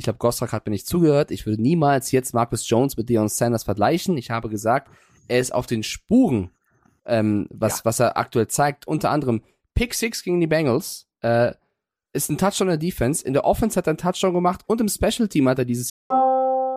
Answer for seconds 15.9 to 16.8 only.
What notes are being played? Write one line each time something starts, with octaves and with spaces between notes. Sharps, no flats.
C4